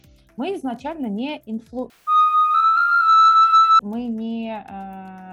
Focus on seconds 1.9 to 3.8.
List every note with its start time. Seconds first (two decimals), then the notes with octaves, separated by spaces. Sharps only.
2.07 D#6
2.31 D#6
2.49 D#6
2.54 E6
2.77 F6
3.01 E6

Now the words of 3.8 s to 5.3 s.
мы не,